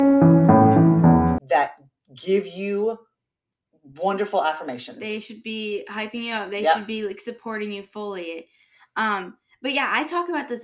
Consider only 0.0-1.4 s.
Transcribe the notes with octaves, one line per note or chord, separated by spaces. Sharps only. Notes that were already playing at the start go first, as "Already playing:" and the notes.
Already playing: C#4
E3
A2
E3
E2